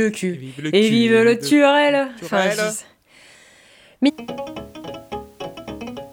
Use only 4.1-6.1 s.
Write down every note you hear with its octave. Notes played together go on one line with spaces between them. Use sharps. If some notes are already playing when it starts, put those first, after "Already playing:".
Already playing: D#4
A#3
C#3 E3 B3
C#4
D#4
C#2 E4
D#4
C#3 E3
E4
C#2 G#4
C#3 E3 F#4
E4
C#2 D#4
A#3
B3
C#3